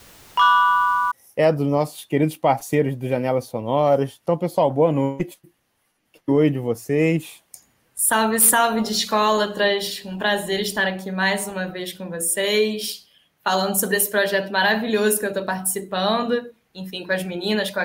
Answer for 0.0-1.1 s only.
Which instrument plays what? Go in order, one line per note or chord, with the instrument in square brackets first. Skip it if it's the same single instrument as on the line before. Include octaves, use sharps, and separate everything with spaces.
[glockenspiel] B5 D6 F#6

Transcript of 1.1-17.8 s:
é dos nossos queridos parceiros do Janelas Sonoras. Então, pessoal, boa noite. Que oi de vocês. Salve, salve de escolatras! Um prazer estar aqui mais uma vez com vocês, falando sobre esse projeto maravilhoso que eu estou participando, enfim, com as meninas, com a